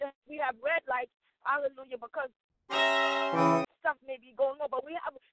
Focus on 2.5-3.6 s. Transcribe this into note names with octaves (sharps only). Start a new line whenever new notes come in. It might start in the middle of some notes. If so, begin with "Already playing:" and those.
C#4 G4 E5 A#5 C6 A#6
C#3 E3 G5 D#6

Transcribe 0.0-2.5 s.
we have red lights, hallelujah, because